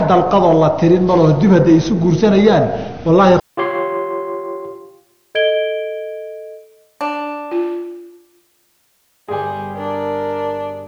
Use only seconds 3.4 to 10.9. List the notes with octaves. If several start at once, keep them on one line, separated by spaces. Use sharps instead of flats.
F4 G4 C#5 C6
A4 D#5 G#6 D7 G7
D4
F4
G1 G2 G3 G#4 G#5 C6
D4 A#4